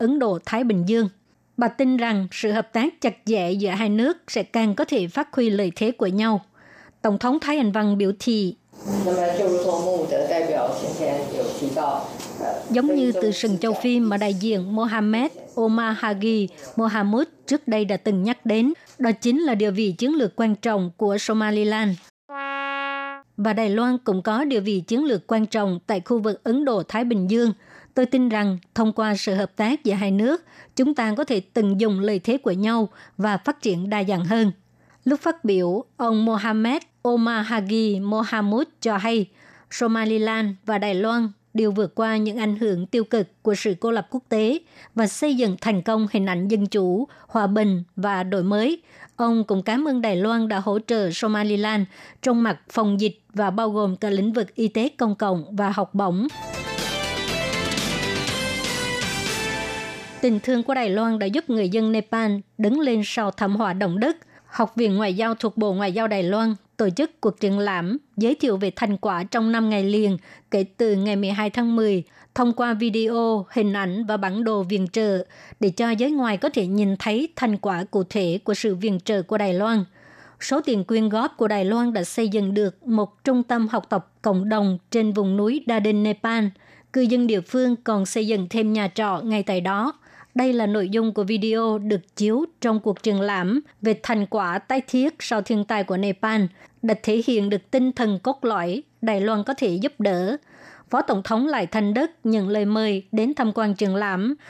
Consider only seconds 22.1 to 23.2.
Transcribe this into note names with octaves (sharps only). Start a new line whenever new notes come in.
C#4